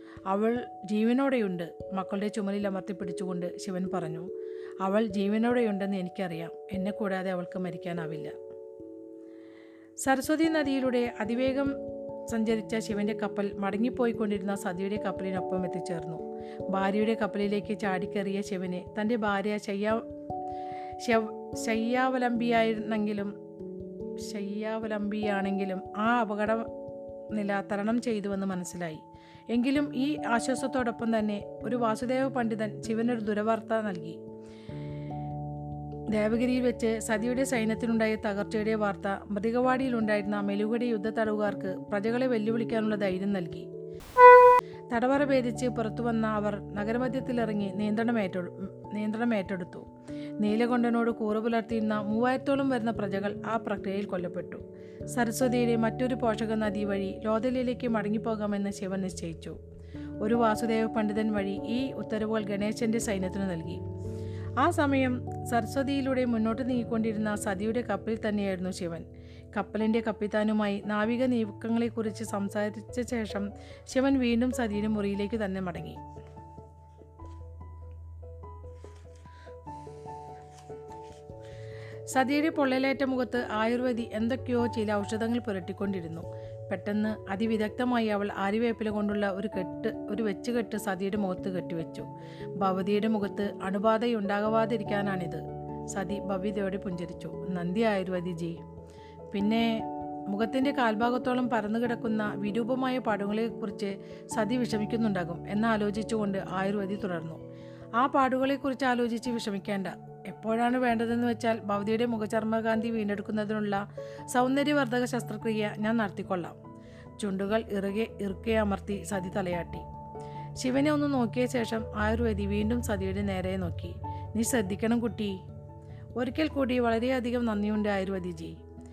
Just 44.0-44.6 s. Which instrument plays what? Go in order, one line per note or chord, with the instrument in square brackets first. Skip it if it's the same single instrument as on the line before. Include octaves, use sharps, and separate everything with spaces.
[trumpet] B4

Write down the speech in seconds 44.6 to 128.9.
തടവറ ഭേദിച്ച് പുറത്തുവന്ന അവർ നഗരമധ്യത്തിലിറങ്ങി നിയന്ത്രണമേറ്റ നിയന്ത്രണമേറ്റെടുത്തു. നീലകൊണ്ടനോട് കൂറു പുലർത്തിയിരുന്ന മൂവായിരത്തോളം വരുന്ന പ്രജകൾ ആ പ്രക്രിയയിൽ കൊല്ലപ്പെട്ടു. സരസ്വതിയുടെ മറ്റൊരു പോഷക നദി വഴി ലോതലിലേക്ക് മടങ്ങിപ്പോകാമെന്ന് ശിവൻ നിശ്ചയിച്ചു. ഒരു വാസുദേവ പണ്ഡിതൻ വഴി ഈ ഉത്തരവുകൾ ഗണേശന്റെ സൈന്യത്തിന് നൽകി. ആ സമയം സരസ്വതിയിലൂടെ മുന്നോട്ട് നീങ്ങിക്കൊണ്ടിരുന്ന സതിയുടെ കപ്പലിൽ തന്നെയായിരുന്നു ശിവൻ. കപ്പലിന്റെ കപ്പിത്താനുമായി നാവിക നീക്കങ്ങളെക്കുറിച്ച് സംസാരിച്ച ശേഷം ശിവൻ വീണ്ടും സതിയുടെ മുറിയിലേക്ക് തന്നെ മടങ്ങി. സതിയുടെ പൊള്ളലേറ്റ മുഖത്ത് ആയുർവേദി എന്തൊക്കെയോ ചില ഔഷധങ്ങൾ പുരട്ടിക്കൊണ്ടിരുന്നു. പെട്ടെന്ന് അതിവിദഗ്ധമായി അവൾ ആര്യവേപ്പില കൊണ്ടുള്ള ഒരു കെട്ട് ഒരു വെച്ചുകെട്ട് സതിയുടെ മുഖത്ത് കെട്ടിവെച്ചു. ഭവതിയുടെ മുഖത്ത് അണുബാധയുണ്ടാകാതിരിക്കാനാണിത്. സതി ഭവ്യതയോടെ പുഞ്ചരിച്ചു. നന്ദി ആയുർവേദി ജി പിന്നെ മുഖത്തിന്റെ കാൽഭാഗത്തോളം പറന്നു കിടക്കുന്ന വിരൂപമായ പാടുകളെക്കുറിച്ച് സതി വിഷമിക്കുന്നുണ്ടാകും. എന്നാലോചിച്ചുകൊണ്ട് ആയുർവേദി തുടർന്നു. ആ പാടുകളെക്കുറിച്ച് ആലോചിച്ച് വിഷമിക്കേണ്ട. എപ്പോഴാണ് വേണ്ടതെന്ന് വെച്ചാൽ ഭവതിയുടെ മുഖചർമ്മകാന്തി വീണ്ടെടുക്കുന്നതിനുള്ള സൗന്ദര്യവർദ്ധക ശസ്ത്രക്രിയ ഞാൻ നടത്തിക്കൊള്ളാം. ചുണ്ടുകൾ ഇറുകെ ഇറുക്കെ അമർത്തി സതി തലയാട്ടി. ശിവനെ ഒന്ന് നോക്കിയ ശേഷം ആയുർവേദി വീണ്ടും സതിയുടെ നേരെ നോക്കി. നീ ശ്രദ്ധിക്കണം കുട്ടി. ഒരിക്കൽ കൂടി വളരെയധികം നന്ദിയുണ്ട് ആയുർവേദിജി.